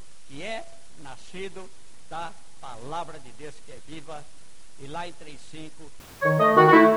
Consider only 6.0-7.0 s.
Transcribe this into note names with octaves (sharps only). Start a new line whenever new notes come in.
D#3 C#5
A3 D#5
D#3 F#4
F#4
A3 E4